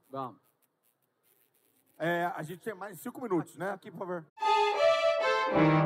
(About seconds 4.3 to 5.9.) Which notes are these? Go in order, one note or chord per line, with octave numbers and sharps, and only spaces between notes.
G#4 A5
D5 E5
A4 C5
D#3 E3 G3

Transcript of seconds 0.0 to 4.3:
Vamos. É, a gente tem mais cinco minutos, né? Aqui, por favor.